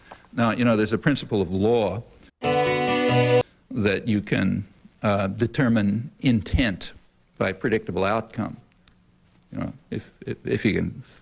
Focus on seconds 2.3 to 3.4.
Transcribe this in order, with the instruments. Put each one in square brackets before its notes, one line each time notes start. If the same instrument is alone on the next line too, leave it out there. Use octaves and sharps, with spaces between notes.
[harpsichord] D3 [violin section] B3
[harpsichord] F#4
D4
B2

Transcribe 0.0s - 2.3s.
Now, you know, there's a principle of law